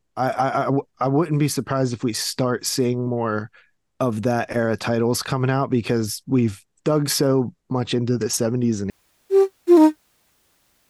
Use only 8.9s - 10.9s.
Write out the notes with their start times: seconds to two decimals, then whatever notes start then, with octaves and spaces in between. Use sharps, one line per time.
9.31 G4
9.68 F4
9.77 D#4